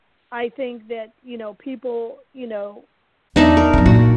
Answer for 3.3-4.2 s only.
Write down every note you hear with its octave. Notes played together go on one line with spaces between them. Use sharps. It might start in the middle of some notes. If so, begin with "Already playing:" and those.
E2 D4 D#4 E5
A#4
F#2 C3
A#2 F#4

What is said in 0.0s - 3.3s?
I think that you know people, you know,